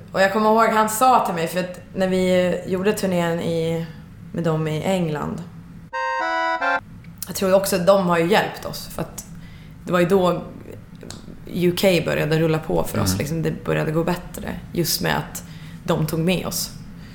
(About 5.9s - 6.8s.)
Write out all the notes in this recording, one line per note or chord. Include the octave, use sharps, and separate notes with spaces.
C5 A#5
E4 F#5 B5
C#4 C5 F5 G5 A5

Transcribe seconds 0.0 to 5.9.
Och jag kommer ihåg, han sa till mig, för att när vi gjorde turnén i, med dem i England.